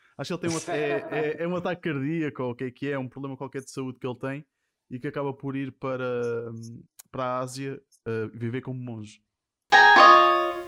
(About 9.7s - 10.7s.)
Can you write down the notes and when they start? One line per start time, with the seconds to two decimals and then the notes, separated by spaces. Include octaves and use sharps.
9.72 G#4 G5 G#5 A#5
9.96 F4 C#5 D#5